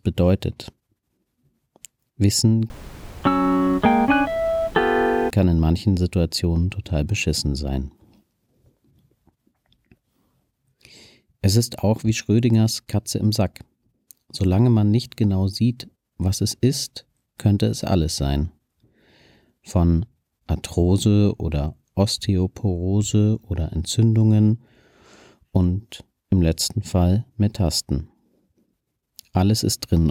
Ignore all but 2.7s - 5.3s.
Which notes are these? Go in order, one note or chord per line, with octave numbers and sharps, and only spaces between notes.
F#3 C#4 E6
G#3 A#3 G5
C#4 D4 G#5 F#6
E5
B3 F4 G4 A4